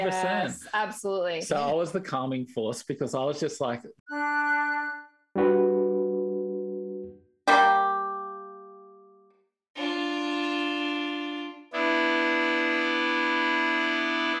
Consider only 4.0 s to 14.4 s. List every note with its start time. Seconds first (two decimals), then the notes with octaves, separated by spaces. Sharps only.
4.08 D4 F#6
5.36 G3 D4 F#4 B4
7.48 G3 A#3 G4
9.76 D4 F4
11.73 B3 D4 E4